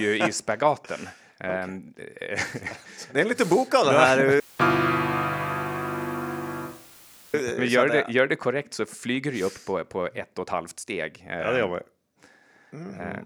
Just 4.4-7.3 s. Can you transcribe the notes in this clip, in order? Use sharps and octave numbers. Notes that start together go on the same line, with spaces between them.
G1 B2 E4 F4 D6 F6